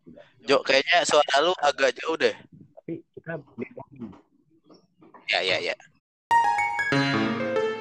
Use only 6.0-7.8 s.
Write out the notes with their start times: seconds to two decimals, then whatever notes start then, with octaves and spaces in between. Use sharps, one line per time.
6.31 A#5
6.44 G#5
6.58 C#7
6.79 G#6
6.92 C#3
7.14 A2
7.26 A#3
7.40 C5
7.56 A4